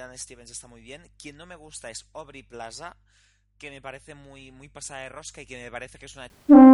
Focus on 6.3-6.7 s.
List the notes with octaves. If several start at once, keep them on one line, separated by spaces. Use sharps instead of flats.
D4
C4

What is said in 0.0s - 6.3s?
Dan Stevens está muy bien. Quien no me gusta es Aubrey Plaza, que me parece muy, muy pasada de rosca y que me parece que es una